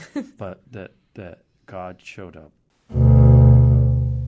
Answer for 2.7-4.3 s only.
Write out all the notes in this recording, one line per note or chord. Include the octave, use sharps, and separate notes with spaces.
D2 B2